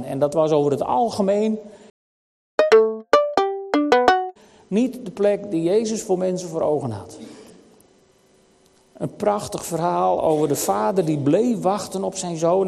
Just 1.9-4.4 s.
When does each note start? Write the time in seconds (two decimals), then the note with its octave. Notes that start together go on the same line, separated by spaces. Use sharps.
2.59 D#5
2.72 A3
3.13 D5
3.37 G4
3.74 D4
3.92 B3
4.08 F#4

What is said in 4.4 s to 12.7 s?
niet de plek die Jezus voor mensen voor ogen had. Een prachtig verhaal over de vader die bleef wachten op zijn zoon.